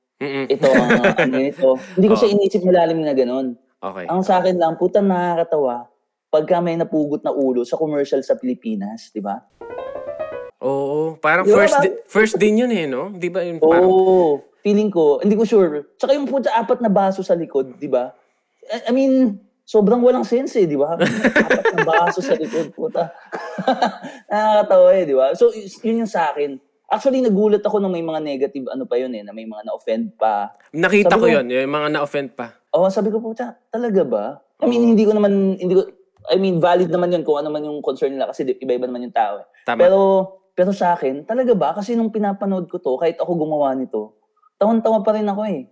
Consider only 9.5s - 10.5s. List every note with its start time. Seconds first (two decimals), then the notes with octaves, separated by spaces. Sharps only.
9.61 A#4
9.70 B4
9.78 C5
9.86 C#5
9.95 C5 D5
10.07 D5 E5
10.19 C#5 D#5
10.32 B4 C#5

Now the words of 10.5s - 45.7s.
Oo, parang Di ba first di- first din 'yun eh, no? 'Di ba yun parang Oo. feeling ko, hindi ko sure. Tsaka yung puta apat na baso sa likod, di ba? I, I mean, sobrang walang sense eh, di ba? apat na baso sa likod, puta. Nakakatawa eh, di ba? So, yun yung sa akin. Actually, nagulat ako nung may mga negative ano pa yun eh, na may mga na-offend pa. nakita Sabi ko ko- 'yun, yung mga na-offend pa. Oo, sabi ko, puta, talaga ba? I mean, hindi ko naman, hindi ko, I mean, valid naman yun kung ano man yung concern nila kasi iba-iba naman yung tao eh. Tama. Pero, pero sa akin, talaga ba? Kasi nung pinapanood ko to, kahit ako gumawa nito, tawan-tawa pa rin ako eh.